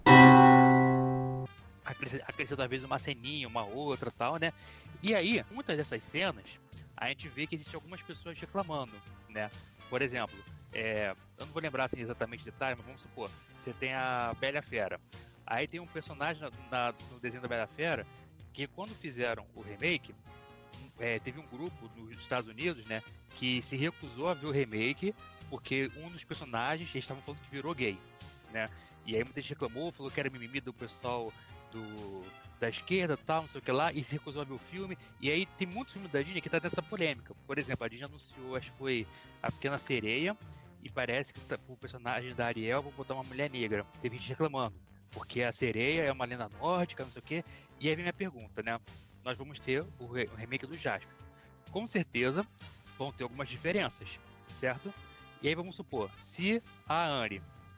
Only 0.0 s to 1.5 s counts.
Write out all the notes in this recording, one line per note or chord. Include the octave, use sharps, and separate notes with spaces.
C3 F#4 B5